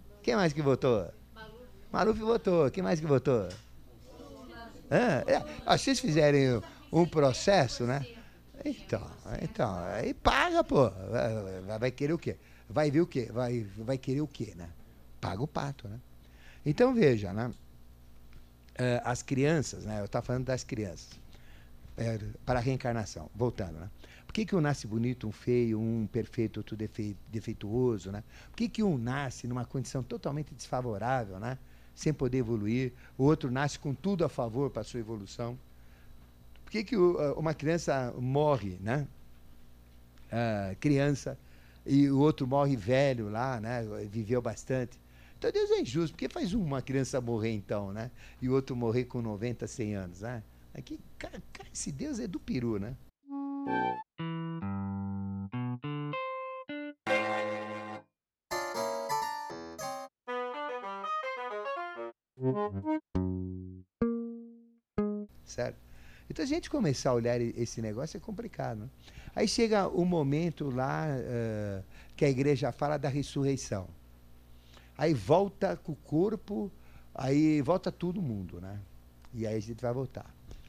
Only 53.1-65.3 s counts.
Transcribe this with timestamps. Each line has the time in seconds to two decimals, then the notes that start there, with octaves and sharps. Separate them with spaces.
53.26 C#4
53.66 B1 B3 G5 A5
54.19 E3
54.62 G2
55.53 B2
55.84 D3
56.13 C5
56.69 D4
57.07 G#2 C5
58.51 C#4 D4 F4 D5 D#5
58.74 A#3 C#4 D#4 E4
59.09 A4 D5 A5 B5
59.22 D4 A#5
59.50 E2
59.79 C4 C#5 D#5
60.28 B3
60.54 D4
60.69 B3
60.82 G3
61.04 D#5
61.23 C5
61.37 B3
61.50 G#3
61.64 C#5
61.76 F4
61.96 A#2
62.40 C3
62.52 G#3
62.68 G2
62.85 D#4
63.15 F#2
64.02 A#3
64.98 G#3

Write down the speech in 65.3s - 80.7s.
Certo? Então a gente começar a olhar esse negócio é complicado. Né? Aí chega o momento lá uh, que a igreja fala da ressurreição aí volta com o corpo, aí volta todo mundo, né? E aí a gente vai voltar.